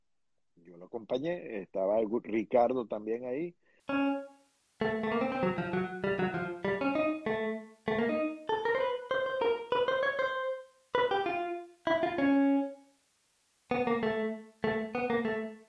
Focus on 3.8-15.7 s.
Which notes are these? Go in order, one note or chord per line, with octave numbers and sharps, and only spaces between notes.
C#4
A3
A3
A#3
C4
C4
F#3
F3
F#3
G3
F#3
F3
G3
C#4
D#4
A3
A3
A#3
D#4
A4
A#4
C5
B4
C5
C5
A#4
B4
C5
C#5
C5
B4
G4
F4
E4
F4
C#4
B3
A#3
A3
A3
B3
A#3
A3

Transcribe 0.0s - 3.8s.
yo lo acompañé, estaba Ricardo también ahí,